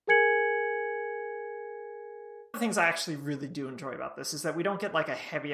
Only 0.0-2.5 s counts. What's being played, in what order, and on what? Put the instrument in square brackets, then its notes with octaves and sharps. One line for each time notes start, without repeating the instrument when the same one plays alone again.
[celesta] G#4 A#4 G#5 G#6 C#7 F#7